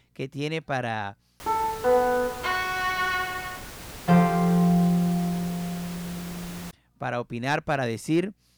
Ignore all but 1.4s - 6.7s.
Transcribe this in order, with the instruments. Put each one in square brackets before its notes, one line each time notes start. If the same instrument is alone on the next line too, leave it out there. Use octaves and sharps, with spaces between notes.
[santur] A4
B3
[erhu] F#4
[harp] F3 F4 G4 A4 C5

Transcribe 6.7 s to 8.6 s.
para opinar, para decir?